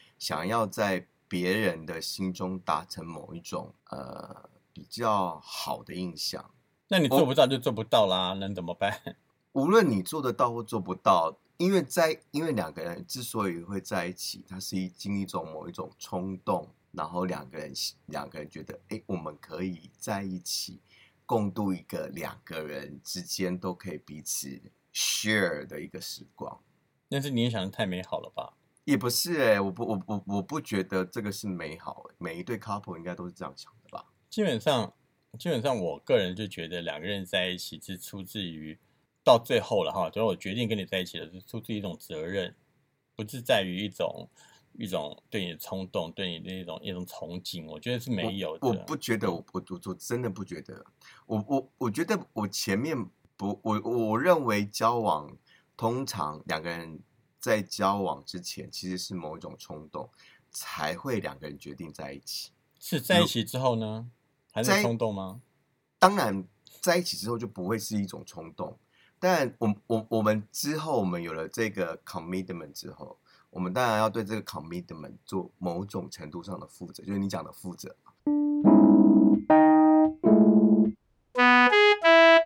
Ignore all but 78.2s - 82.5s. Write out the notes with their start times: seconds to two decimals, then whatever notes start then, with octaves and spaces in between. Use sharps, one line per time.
78.27 D4
78.64 G3 G#3 B3 C#4 D#4 E4
79.50 D#4 D#5 G5
80.24 G#3 A3 E4 F4
81.37 B3
81.71 G#4
82.03 E4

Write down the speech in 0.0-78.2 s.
想要在别人的心中达成某一种呃比较好的印象。那你做不到就做不到啦，能怎么办？无论你做得到或做不到，因为在因为两个人之所以会在一起，他是一经历一种某一种冲动，然后两个人两个人觉得，哎，我们可以在一起共度一个两个人之间都可以彼此 share 的一个时光。但是你也想的太美好了吧？也不是哎、我不我我我不觉得这个是美好、欸，每一对 couple 应该都是这样想的吧？基本上，基本上我个人就觉得两个人在一起是出自于到最后了哈，就是我决定跟你在一起了，是出自一种责任，不是在于一种一种对你的冲动，对你的一种一种憧憬，我觉得是没有的。我不觉得，我我我我真的不觉得。我我我觉得我前面不，我我认为交往通常两个人在交往之前其实是某一种冲动，才会两个人决定在一起。是在一起之后呢，还是在冲动吗？当然，在一起之后就不会是一种冲动。但我我我们之后我们有了这个 commitment 之后，我们当然要对这个 commitment 做某种程度上的负责，就是你讲的负责。